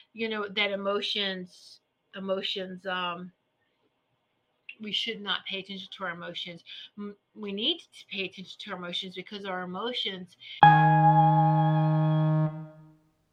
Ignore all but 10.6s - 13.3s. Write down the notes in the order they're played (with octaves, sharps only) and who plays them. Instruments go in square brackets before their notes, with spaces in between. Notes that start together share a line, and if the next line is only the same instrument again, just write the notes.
[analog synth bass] D#3 [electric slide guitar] G#5